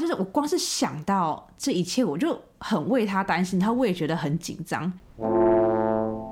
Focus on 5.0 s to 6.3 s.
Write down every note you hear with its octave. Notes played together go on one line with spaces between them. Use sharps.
A2 F3 A3 C4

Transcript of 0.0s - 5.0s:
就是我光是想到这一切，我就很为他担心，他我也觉得很紧张。